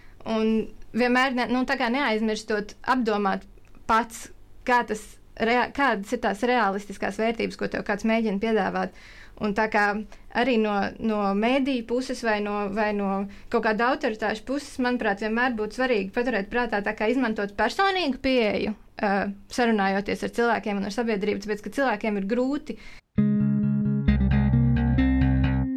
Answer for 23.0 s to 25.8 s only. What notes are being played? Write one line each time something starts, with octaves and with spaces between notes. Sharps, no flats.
C#3 G#3
C#3
C#3
C#3
C2 G#3
G3
C2 G#3
C3 A#3
C2
C2 C4
C2
C2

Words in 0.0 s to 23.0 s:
un vienmēr ne, nu, neaizmirstot apdomāt pats, kā tas, rea, kādas ir tās realistiskās vērtības, ko tev kāds mēģina piedāvāt. Un tā kā arī no, no mēdīju puses vai no, vai no kaut kāda autoritāšu puses, manuprāt, vienmēr būtu svarīgi paturēt prātā, kā izmantot personīgu pieeju, uh, sarunājoties ar cilvēkiem un ar sabiedrību, tāpēc ka cilvēkiem ir grūti